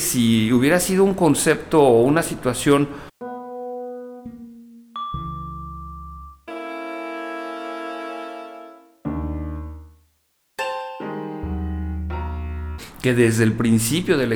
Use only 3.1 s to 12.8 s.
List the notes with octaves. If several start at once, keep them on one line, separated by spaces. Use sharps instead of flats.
B3
A#3
D6
C#2 C#3 E3
A#3 C#4 E4 A4
D#2 D4
C5 G5 A5 F7
D#3 G3 G#3
D#2 F#3
B1 A#5